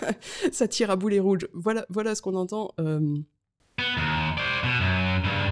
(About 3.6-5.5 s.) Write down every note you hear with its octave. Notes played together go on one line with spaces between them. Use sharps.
B3
D#2
C5 D5
B2
F#2
G2 C#3